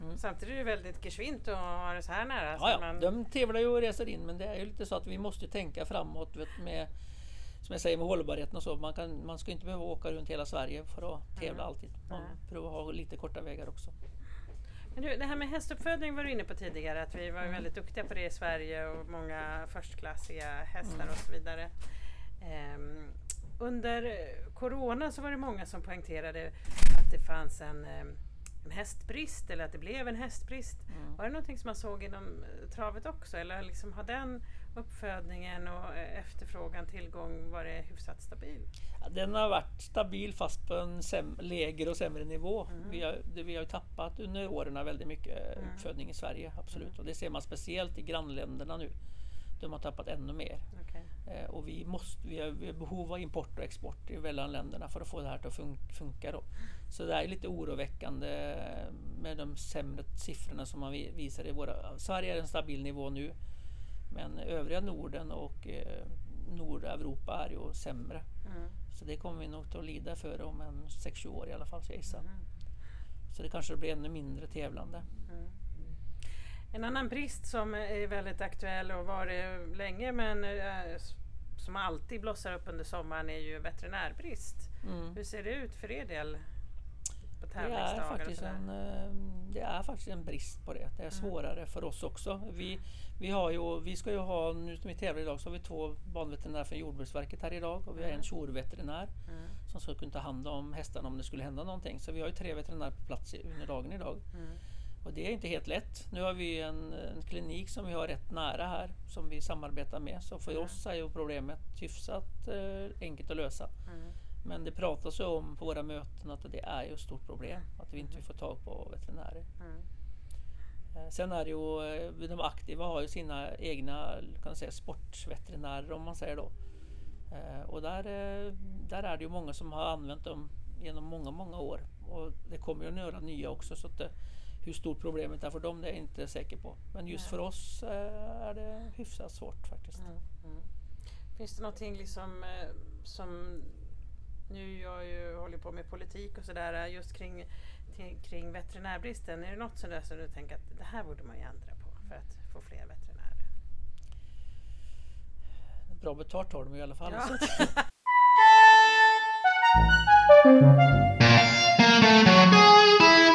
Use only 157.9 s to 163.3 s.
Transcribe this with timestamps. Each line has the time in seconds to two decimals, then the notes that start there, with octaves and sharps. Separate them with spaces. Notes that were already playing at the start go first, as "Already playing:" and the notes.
158.07 B5
158.38 A4 A5
159.44 F#5
159.62 A#5
159.74 A1
159.88 F#6
160.07 G#5
160.29 D5
160.44 C4
160.60 C#3
160.78 F5
160.90 G1
161.21 A#2
161.37 F5
161.80 A#3
162.02 A3
162.26 F#3
162.53 G#4
163.00 E4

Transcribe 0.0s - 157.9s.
Mm. Samtidigt är det väldigt geschwint att ha det så här nära. Ja, ja. Man... de tävlar ju och reser in men det är ju lite så att vi måste tänka framåt vet, med som jag säger med hållbarheten och så. Man, kan, man ska inte behöva åka runt hela Sverige för att tävla alltid. Man prövar ha lite korta vägar också. Du, det här med hästuppfödning var du inne på tidigare, att vi var mm. väldigt duktiga på det i Sverige och många förstklassiga hästar mm. och så vidare. Um, under Corona så var det många som poängterade att det fanns en um, en hästbrist eller att det blev en hästbrist. Mm. Var det någonting som man såg inom eh, travet också eller liksom har den uppfödningen och eh, efterfrågan, tillgång varit hyfsat stabil? Ja, den har varit stabil fast på en lägre och sämre nivå. Mm. Vi, har, vi har tappat under åren väldigt mycket mm. uppfödning i Sverige, absolut. Mm. Och det ser man speciellt i grannländerna nu. De har tappat ännu mer. Okay. Eh, och vi, måste, vi, har, vi har behov av import och export mellan länderna för att få det här att fun funka. Då. Så det är lite oroväckande med de sämre siffrorna som man visar i våra... Sverige är en stabil nivå nu. Men övriga Norden och eh, Nordeuropa är ju sämre. Mm. Så det kommer vi nog att lida för om en 6-7 år i alla fall, ska jag. Mm. Så det kanske blir ännu mindre tävlande. Mm. En annan brist som är väldigt aktuell och varit länge men eh, som alltid blossar upp under sommaren är ju veterinärbrist. Mm. Hur ser det ut för er del? På det, är faktiskt en, eh, det är faktiskt en brist på det. Det är mm. svårare för oss också. Vi, vi, har ju, vi ska ju ha, nu som vi tävlar idag, så har vi två banveterinärer från Jordbruksverket här idag och vi har en jourveterinär mm. mm. som ska kunna ta hand om hästarna om det skulle hända någonting. Så vi har ju tre veterinärer på plats under dagen idag. Mm. Och det är inte helt lätt. Nu har vi en, en, klinik som vi har rätt nära här som vi samarbetar med. Så för mm. oss är ju problemet hyfsat eh, enkelt att lösa. Mm. Men det pratas ju om på våra möten att det är ju ett stort problem att vi inte mm. får tag på veterinärer. Mm. Eh, sen är det ju, eh, de aktiva har ju sina egna kan säga, sportveterinärer om man säger då. Eh, och där, där är det ju många som har använt dem genom många, många år. Och det kommer ju några nya också. Så att hur stort problemet är för dem det är jag inte säker på. Men just för oss är det hyfsat svårt faktiskt. Mm, mm. Finns det någonting liksom, som nu jag ju håller på med politik och sådär just kring, kring veterinärbristen. Är det något sådär som du tänker att det här borde man ju ändra på för att få fler veterinärer? Bra betalt har de i alla fall. Ja. Så,